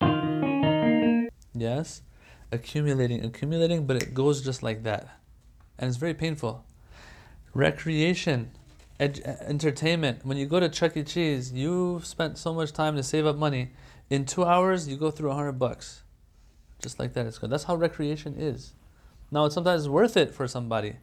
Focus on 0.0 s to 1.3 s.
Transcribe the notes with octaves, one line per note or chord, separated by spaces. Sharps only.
D#3 F4
D#3
C#4
D#3 D#4
A#3
A#3